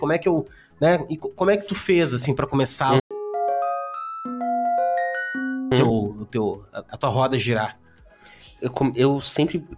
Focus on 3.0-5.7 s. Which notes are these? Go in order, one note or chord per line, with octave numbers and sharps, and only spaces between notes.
G#4
F5
C#5
D#6
E6
B3
F5
F5
C5
A#6
F#6
C4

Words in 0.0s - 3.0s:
Como é que eu. Né? E como é que tu fez, assim, para começar uhum.